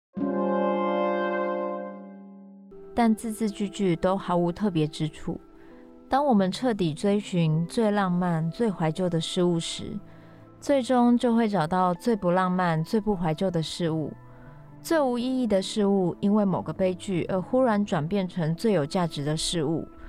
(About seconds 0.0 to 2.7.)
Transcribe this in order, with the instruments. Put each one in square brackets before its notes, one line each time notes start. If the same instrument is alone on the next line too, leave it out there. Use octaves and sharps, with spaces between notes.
[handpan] G3 C#4 [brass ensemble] D4 F4 C5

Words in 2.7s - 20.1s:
但字字句句都毫无特别之处。当我们彻底追寻最浪漫、最怀旧的事物时，最终就会找到最不浪漫、最不怀旧的事物。最无意义的事物，因为某个悲剧而忽然转变成最有价值的事物。